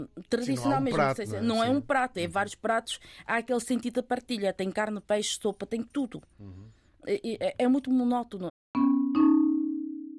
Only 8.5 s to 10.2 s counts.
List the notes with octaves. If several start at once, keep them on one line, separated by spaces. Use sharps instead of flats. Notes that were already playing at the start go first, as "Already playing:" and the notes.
B3 C#4
C#4 D#4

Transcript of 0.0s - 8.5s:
tradicional mesmo, prato, não, sei se- não é? não é um prato, é vários pratos. Há aquele sentido da partilha. Tem carne, peixe, sopa, tem tudo. É, é- é muito monótono.